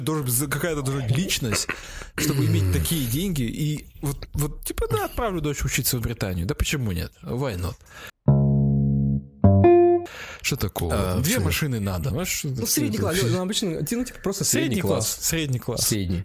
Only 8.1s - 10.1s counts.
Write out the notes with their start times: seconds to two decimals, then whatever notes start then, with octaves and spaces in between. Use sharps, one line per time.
8.28 C#2
9.44 G2
9.64 F4